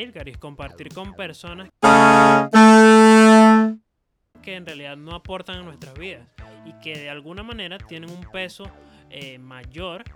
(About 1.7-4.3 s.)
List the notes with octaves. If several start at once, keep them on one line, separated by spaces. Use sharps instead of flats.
C#3 A3 C#4 G#4 D#5 F5
A3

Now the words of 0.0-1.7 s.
Ilgaris, compartir con personas